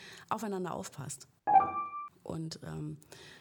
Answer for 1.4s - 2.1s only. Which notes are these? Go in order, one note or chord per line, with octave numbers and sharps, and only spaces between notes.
G#5
G5
D6